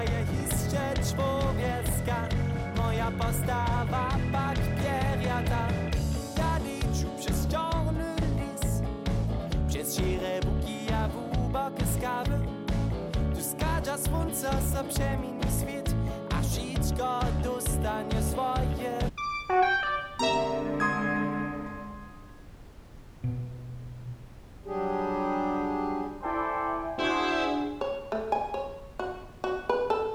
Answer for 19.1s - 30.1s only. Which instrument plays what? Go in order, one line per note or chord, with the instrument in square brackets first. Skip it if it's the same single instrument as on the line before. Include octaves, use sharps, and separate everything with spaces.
[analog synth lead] D6
F#4
G5
D5
[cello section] D3 G#3 [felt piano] C4 G4 A#4 [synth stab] E5 A#5
[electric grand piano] C6 D#6 G#6
[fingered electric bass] B2
[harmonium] F#3 G3 D4 G4 G#4
[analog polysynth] E4 G5 G#5 [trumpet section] A4 C5 D5
[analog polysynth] D4 F#4 G#4 [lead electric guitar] E4 [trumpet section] C5
[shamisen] C#5
A3
G#5
C#5
F#4
F#4
B4
A4